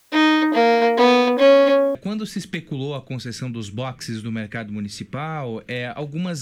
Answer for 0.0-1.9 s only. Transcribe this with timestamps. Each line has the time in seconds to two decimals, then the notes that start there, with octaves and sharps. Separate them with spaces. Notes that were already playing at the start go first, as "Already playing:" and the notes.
0.13 D#4
0.54 A#3
0.98 B3
1.39 C#4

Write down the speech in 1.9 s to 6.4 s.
quando se especulou a concessão dos boxes do mercado municipal, é, algumas